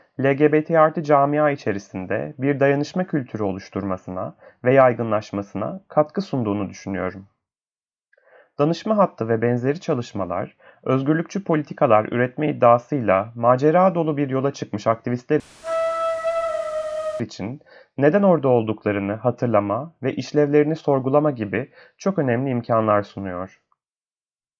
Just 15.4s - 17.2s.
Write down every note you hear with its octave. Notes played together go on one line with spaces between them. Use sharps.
E5
D#5